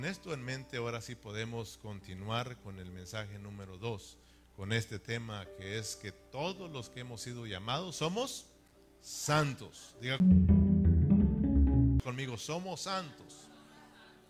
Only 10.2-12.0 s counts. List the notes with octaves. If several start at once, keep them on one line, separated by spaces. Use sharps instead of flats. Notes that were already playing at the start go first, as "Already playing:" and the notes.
Already playing: F#3
E2
E2 G3
E2
E2
C#3
G3
C#2 A3
C#2
C#4
C#2
C#4
B2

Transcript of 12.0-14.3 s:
conmigo, somos santos.